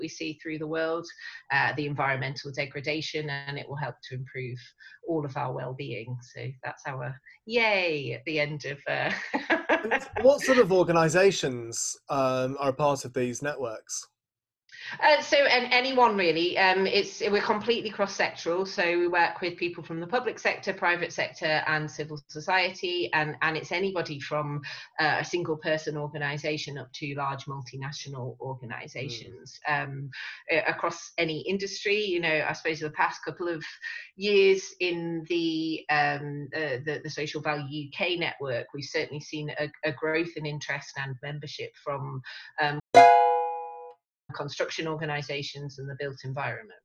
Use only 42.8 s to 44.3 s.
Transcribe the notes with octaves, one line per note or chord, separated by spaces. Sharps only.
B4 F5 G#5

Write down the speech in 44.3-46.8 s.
construction organisations and the built environment,